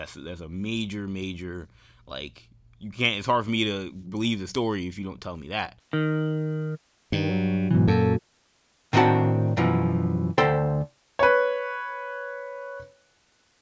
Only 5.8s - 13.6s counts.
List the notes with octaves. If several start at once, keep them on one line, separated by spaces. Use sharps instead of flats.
D#3
G2 D#3
F#3
G#2 B2 E3
F#2 A#2 A4
A2 D#3 C4 D4 F#4 A5
F#2 B2 E3 F3
D2 A4 C5 G5 C6
B4 C#5